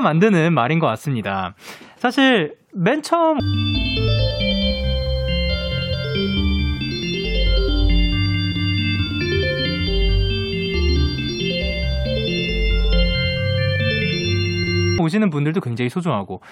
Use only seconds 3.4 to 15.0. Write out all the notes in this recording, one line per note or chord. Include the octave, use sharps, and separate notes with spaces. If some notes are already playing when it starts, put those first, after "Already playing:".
Already playing: G2 D4
A3
A1 C4
C4
A2 A4
D5
A1 C5
D5
G3 C5
D5
C2 C5
C3
C2
F3
F2 D5
C5
C3 C5
C5
F2 D5
A4
G3 G4
D2 D4
C3
A3 D4
F4
F3 F4
G4
G1 A4
C5
F2 C5
G4
G1 D4
F3
G2
F3
G2 D4
A3
F2 D4
D4
D3 F4
G4
F2 C5
C4
F3 D4
G1 G4
G2
A3
F3
D2 F4
C4
C3 D4
A3 D4
F4
F3 G4
C5
C2 D5
C3
A3 C5
A4
F3 F4
A4
G1 A4
F2
A4
F3 C5
C3
G2
D3
A3 C5
A4
F3 A4
F4
G2
F3
G2 F4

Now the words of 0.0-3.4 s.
만드는 말인 것 같습니다. 사실, 맨 처음